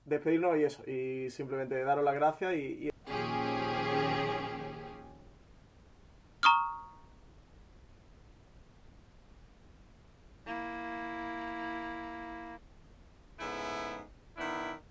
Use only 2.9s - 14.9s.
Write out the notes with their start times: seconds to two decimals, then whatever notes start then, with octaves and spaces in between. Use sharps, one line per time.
3.10 A#2 D#3 F3 C#4 G4 G#4
6.43 A#5 C#6 D#6 F6
10.47 A#3 E4
13.39 G#2 C#3 A3 B3 E4
14.37 D#3 B3 D4 E4